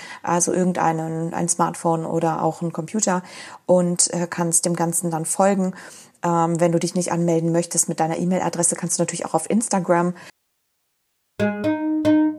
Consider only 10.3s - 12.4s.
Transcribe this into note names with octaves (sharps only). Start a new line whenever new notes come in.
G#3
D#4
D#4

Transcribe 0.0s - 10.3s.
also irgendeinen, ein Smartphone oder auch einen Computer und äh, kannst dem Ganzen dann folgen. Ähm, wenn du dich nicht anmelden möchtest mit deiner E-Mail-Adresse, kannst du natürlich auch auf Instagram